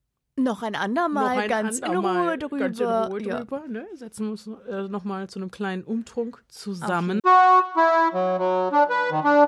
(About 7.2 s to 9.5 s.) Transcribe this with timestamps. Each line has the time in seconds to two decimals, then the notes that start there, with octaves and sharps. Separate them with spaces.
7.25 F#4
7.77 E4
8.14 F#3
8.38 F#3
8.72 D4
8.90 B4
9.11 D#3
9.24 D4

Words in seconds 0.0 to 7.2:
noch ein andermal noch ein ganz andermal, in Ruhe drüber. Ganz in Ruhe drüber, ja. ne? Setzen wir uns äh, nochmal zu einem kleinen Umtrunk zusammen.